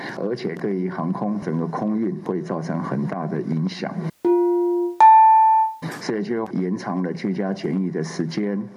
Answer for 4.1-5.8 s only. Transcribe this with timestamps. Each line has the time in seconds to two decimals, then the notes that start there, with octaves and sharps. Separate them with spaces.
4.25 F4
5.00 A5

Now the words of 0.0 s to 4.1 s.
而且对于航空整个空运会造成很大的影响，